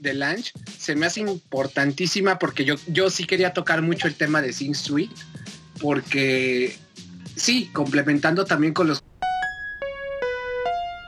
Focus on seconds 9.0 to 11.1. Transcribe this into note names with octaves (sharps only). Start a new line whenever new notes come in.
F#5
G#6
C#5
B4
F5